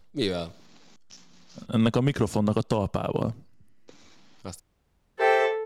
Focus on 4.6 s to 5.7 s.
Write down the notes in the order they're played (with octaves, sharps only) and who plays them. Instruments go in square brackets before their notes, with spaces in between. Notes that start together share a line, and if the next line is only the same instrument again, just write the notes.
[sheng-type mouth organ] G4 C5 E5 G5 [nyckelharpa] A4